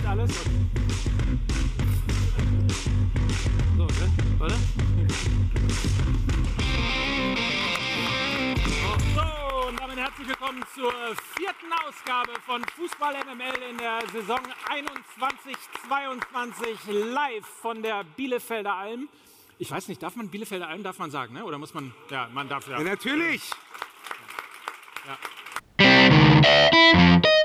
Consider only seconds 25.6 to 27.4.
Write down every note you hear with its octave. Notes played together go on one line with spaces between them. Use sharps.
G3 C4
C#2 D#3
D5 E5
E4
F2 F3
D#5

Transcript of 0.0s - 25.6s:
alles? so, ne? Warte. Und damit herzlich willkommen zur vierten Ausgabe von Fußball MML in der Saison 21-22 live von der Bielefelder Alm. Ich weiß nicht, darf man Bielefelder Alm, darf man sagen, ne? oder muss man, ja, man darf ja. Ja, natürlich.